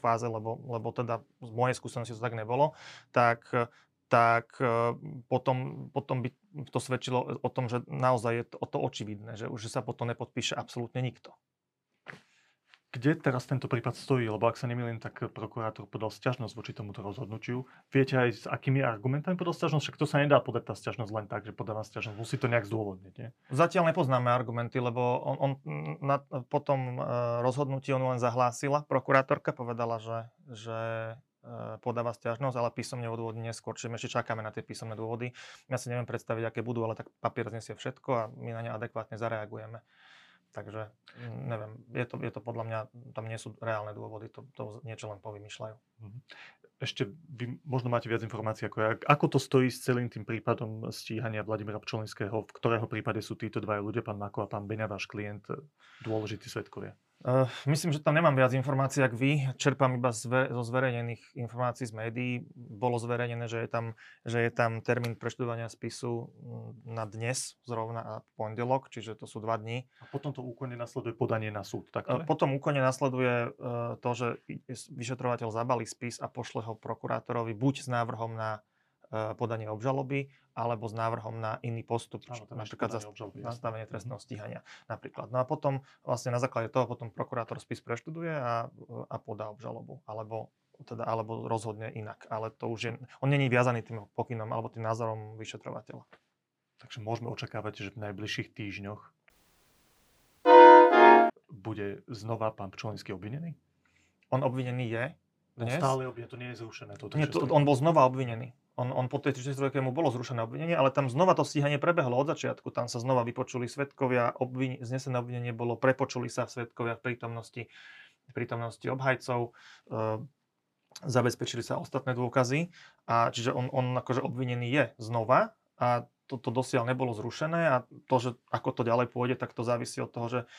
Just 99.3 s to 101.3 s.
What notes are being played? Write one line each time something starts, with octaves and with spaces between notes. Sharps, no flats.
D#4 F4 B4
A#3 C#4 D#4 F4 F#4 G#4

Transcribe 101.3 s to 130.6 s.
bude znova pán Pčolinský obvinený? On obvinený je dnes. On stále obvinený, to nie je zrušené. Toto nie, to, on bol znova obvinený. On, on po tej 33 mu bolo zrušené obvinenie, ale tam znova to stíhanie prebehlo od začiatku. Tam sa znova vypočuli svetkovia, obvin, znesené obvinenie bolo, prepočuli sa svetkovia v prítomnosti, v prítomnosti obhajcov. E, zabezpečili sa ostatné dôkazy. A čiže on, on akože obvinený je znova a toto dosiaľ nebolo zrušené a to, že ako to ďalej pôjde, tak to závisí od toho, že